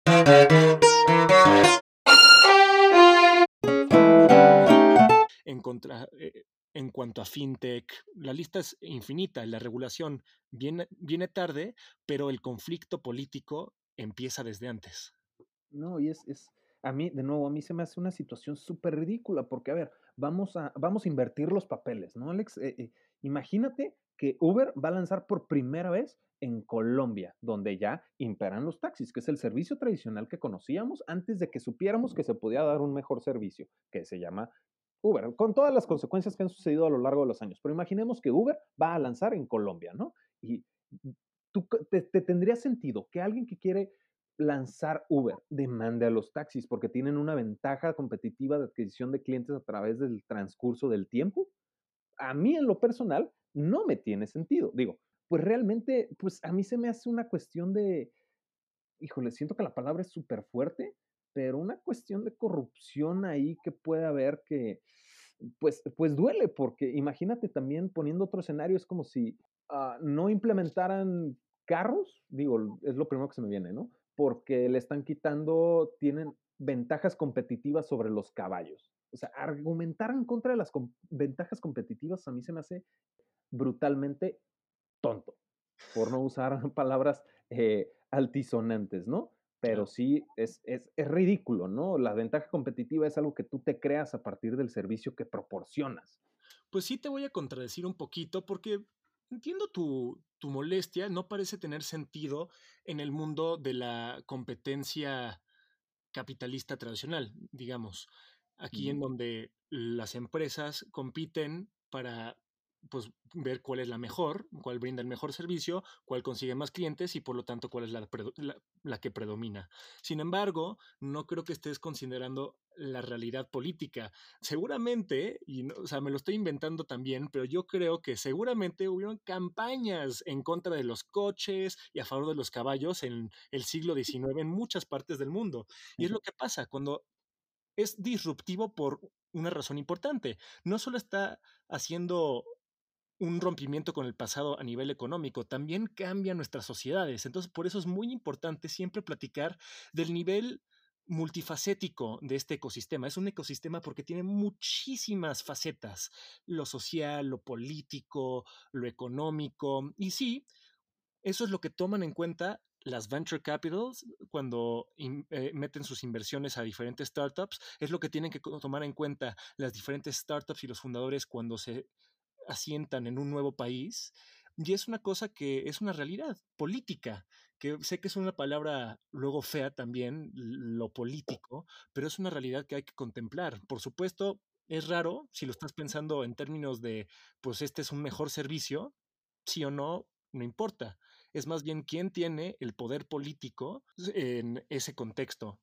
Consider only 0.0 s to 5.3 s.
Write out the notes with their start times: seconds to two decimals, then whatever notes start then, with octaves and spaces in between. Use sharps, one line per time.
0.06 E3
0.26 C#3
0.50 D#3
0.82 A#4
1.07 E3
1.29 F#3
1.45 G2
1.63 F4
2.09 F6
2.48 G4
2.94 F4
3.64 C#4 G#4
3.91 E3 G#3 A3 E4 B4
4.29 D3 G3 C4 C#4 B4 F#5
4.66 A3 C#4 D#4 G4
4.96 A3 F#5
5.09 A4 A5